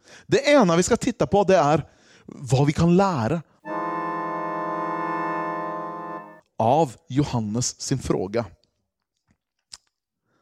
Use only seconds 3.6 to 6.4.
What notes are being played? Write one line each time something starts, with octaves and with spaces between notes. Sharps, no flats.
E3 F3 G#3 D#4 A5